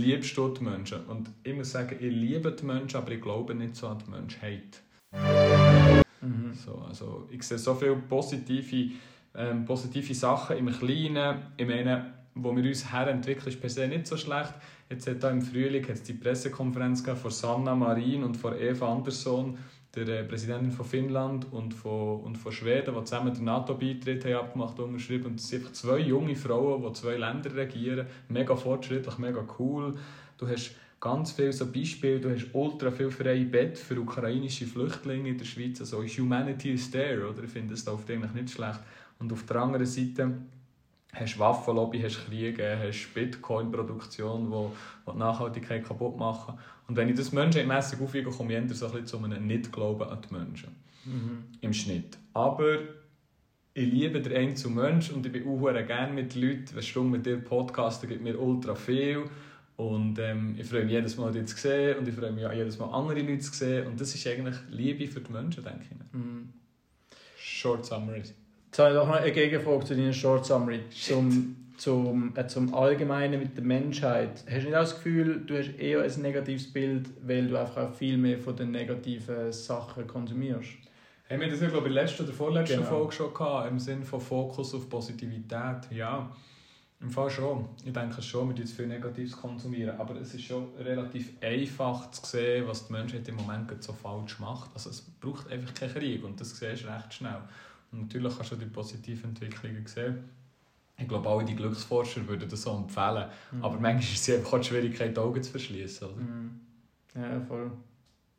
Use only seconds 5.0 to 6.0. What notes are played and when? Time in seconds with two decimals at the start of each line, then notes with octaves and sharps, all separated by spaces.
5.11 G2 D3 D5
5.60 E2 D3 C#5